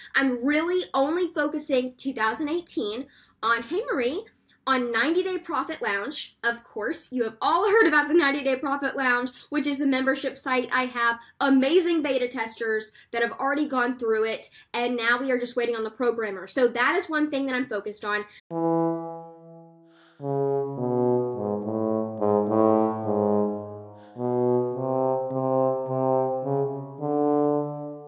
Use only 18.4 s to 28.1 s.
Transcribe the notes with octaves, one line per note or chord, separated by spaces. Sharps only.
E3
C#3
B2
G#2
A2
G#2
A2
G#2
B2
C3
C3
C3
C#3
D3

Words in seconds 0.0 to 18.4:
I'm really only focusing 2018 on, hey Marie, on 90 Day Profit Lounge. Of course, you have all heard about the 90 Day Profit Lounge, which is the membership site. I have amazing beta testers that have already gone through it, and now we are just waiting on the programmer. So that is one thing that I'm focused on.